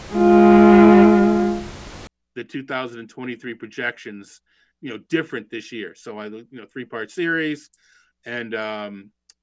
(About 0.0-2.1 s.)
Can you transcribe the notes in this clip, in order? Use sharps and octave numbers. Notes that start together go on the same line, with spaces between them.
G#3 F4